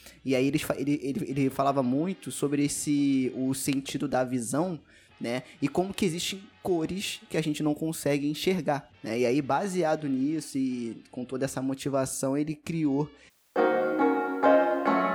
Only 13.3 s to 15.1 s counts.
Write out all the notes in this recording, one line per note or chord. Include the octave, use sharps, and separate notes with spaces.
D#3 A#3 D#4 F#4 C5
C#4 F#4 A#4
C#4 F4 C5 D#5
F#3 A3 C#4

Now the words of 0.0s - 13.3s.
E aí ele, ele, ele, ele falava muito sobre esse o sentido da visão né? E como que existem cores que a gente não consegue enxergar, né? E aí, baseado nisso e com toda essa motivação, ele criou